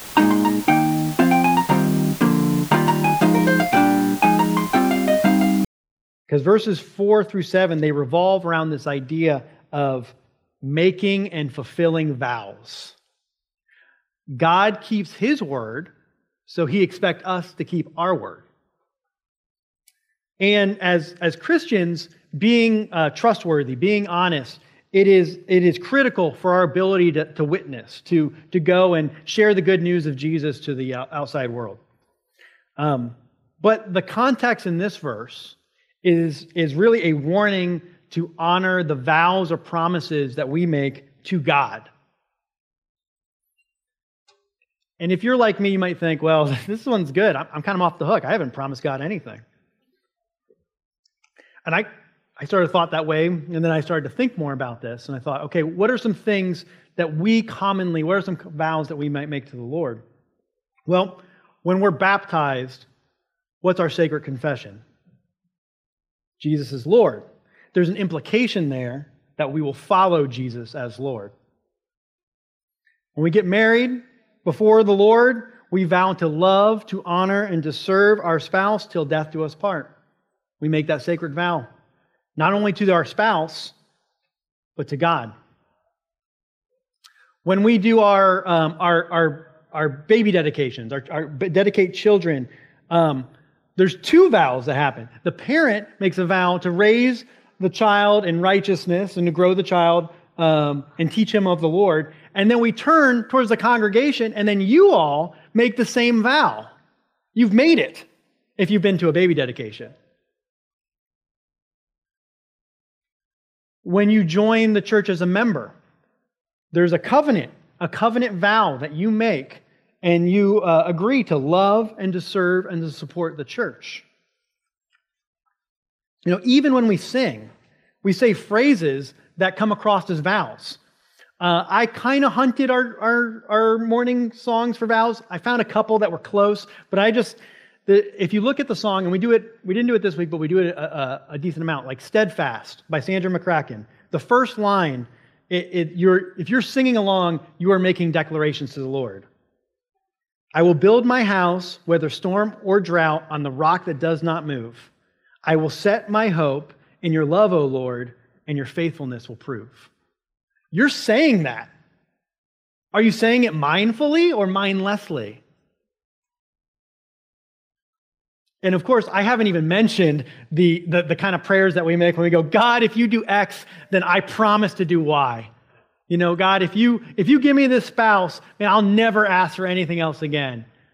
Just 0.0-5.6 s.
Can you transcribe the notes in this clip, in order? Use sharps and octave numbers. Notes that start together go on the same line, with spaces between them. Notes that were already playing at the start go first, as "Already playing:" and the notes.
A#2 G#3 D#4 A#5
C6
A#5
D#3 A#3 D#4 G5
F3 C4 F4 F5
G5
G#5
A#5
D#3 G3 C4 F4 A#5
D3 F3 A#3
D#3 G3 A#3 F4 A#5
A#5
G#5
F3 G#3 D#4 F5
A#4
C5
F5
A#2 G3 D4 G5
F3 G#3 D#4 G#5
A#5
C6
G3 C4 F4 G5
F5
D#5
G3 C4 D#4 F5
F5